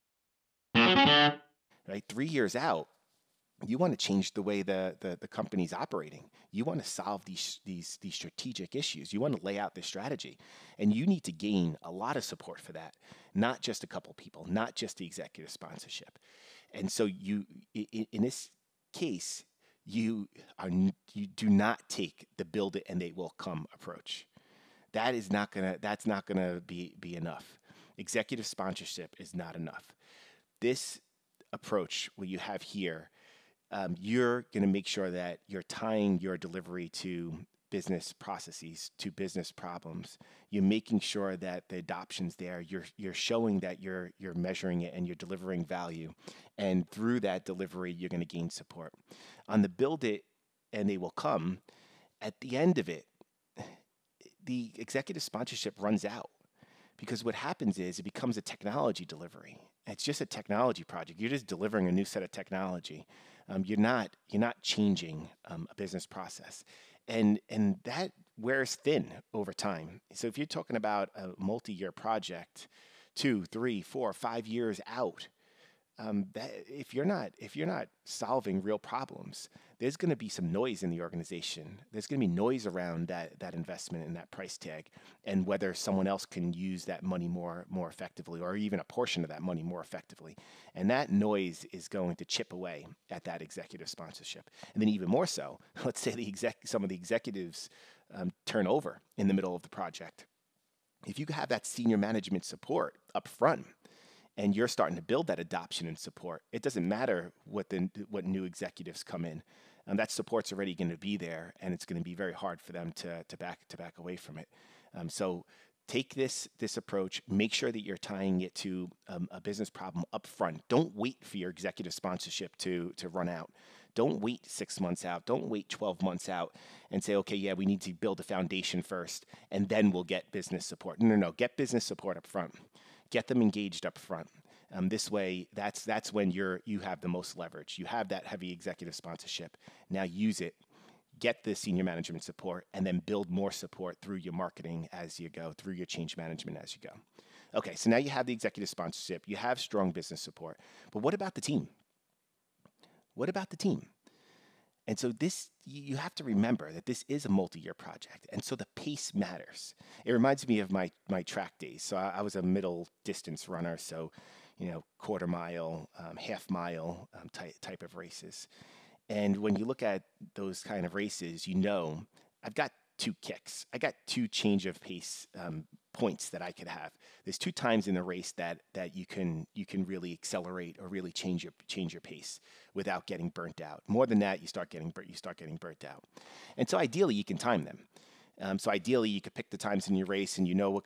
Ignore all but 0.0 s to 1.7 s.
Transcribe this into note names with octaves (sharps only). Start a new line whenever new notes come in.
A#2
F#3
C#4
D3